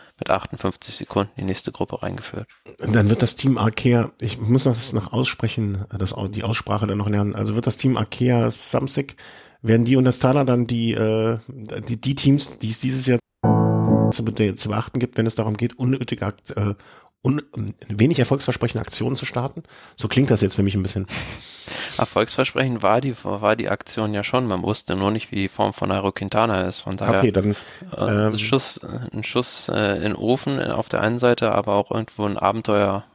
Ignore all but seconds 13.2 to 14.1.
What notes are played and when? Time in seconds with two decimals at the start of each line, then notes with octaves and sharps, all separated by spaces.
13.43 A2 E3 A3 C#4 F#5
13.87 A2 E3 A3 C#4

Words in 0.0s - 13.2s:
mit 58 Sekunden die nächste Gruppe reingeführt. Dann wird das Team Arkea, ich muss das noch aussprechen, das, die Aussprache dann noch lernen, also wird das Team Arkea Samsic, werden die und das Thaler dann die, äh, die, die Teams, die es dieses Jahr